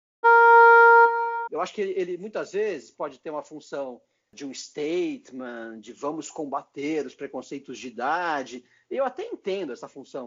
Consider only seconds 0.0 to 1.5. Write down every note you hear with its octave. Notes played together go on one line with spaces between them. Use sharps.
A#4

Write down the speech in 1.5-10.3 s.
Eu acho que ele, muitas vezes pode ter uma função de um statement, de vamos combater os preconceitos de idade. Eu até entendo essa função,